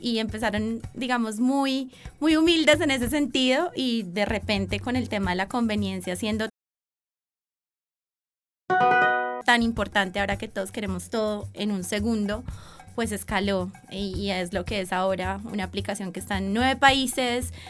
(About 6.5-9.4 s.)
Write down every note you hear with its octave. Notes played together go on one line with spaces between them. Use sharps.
F#4
B3
B4
D#5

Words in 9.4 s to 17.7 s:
tan importante ahora que todos queremos todo en un segundo pues escaló y, es lo que es ahora una aplicación que está en nueve países,